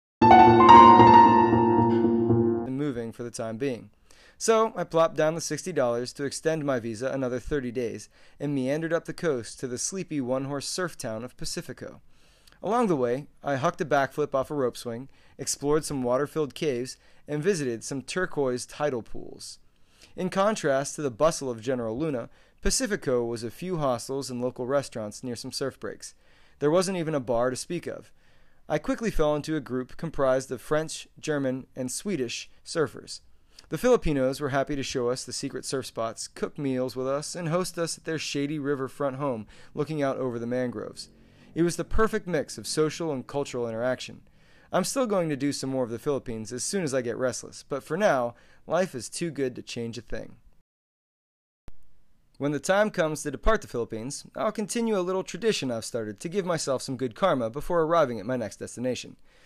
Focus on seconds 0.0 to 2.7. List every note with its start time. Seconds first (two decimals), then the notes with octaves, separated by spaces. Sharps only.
0.21 A#2 A5
0.31 F#5
0.39 A5
0.47 A#2
0.60 C6
0.69 A#5
0.73 A#2 C6
0.99 A#2 A#5
1.07 A5
1.14 A#5
1.26 A#2
1.52 A#2
1.78 A#2
2.04 A#2
2.29 A#2